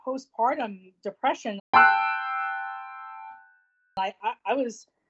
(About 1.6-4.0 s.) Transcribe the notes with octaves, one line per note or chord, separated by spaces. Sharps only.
G5 A5 C6 E6 F#6